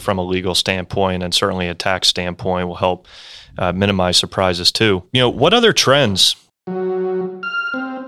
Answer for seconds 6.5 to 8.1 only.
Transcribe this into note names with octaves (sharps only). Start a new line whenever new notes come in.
F#3
F6
C4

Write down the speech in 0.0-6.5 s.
from a legal standpoint and certainly a tax standpoint will help uh, minimize surprises too. You know what other trends